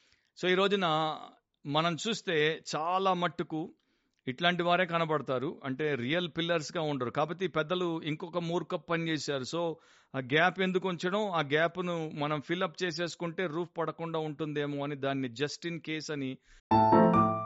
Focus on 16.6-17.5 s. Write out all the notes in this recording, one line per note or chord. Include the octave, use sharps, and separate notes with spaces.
A2 A5
F3 A3 C4 A#5
A2 D6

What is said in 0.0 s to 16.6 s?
సో ఈ రోజున మనం చూస్తే చాలా మట్టుకు ఇట్లాంటి వారే కనబడతారు. అంటే రియల్ పిల్లర్స్గా ఉండరు. కాబట్టి పెద్దలు ఇంకొక మూర్ఖప్ పని చేశారు. సో ఆ గ్యాప్ ఎందుకు ఉంచడం? ఆ గ్యాప్ను మనం ఫిల్అప్ చేసేసుకుంటే రూఫ్ పడకుండా ఉంటుందేమో అని దాన్ని జస్ట్ ఇన్ కేస్ అని